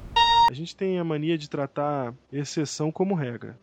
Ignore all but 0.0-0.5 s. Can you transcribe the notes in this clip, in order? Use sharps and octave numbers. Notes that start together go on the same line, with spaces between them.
A#5